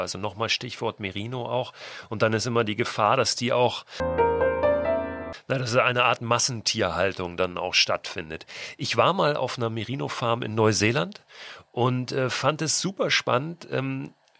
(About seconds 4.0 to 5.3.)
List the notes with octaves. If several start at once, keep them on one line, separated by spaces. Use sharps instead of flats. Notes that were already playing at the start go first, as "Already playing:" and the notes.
Already playing: E2 C5
A#4
C5
D5
E5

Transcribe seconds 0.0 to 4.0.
Also nochmal Stichwort Merino auch. Und dann ist immer die Gefahr, dass die auch,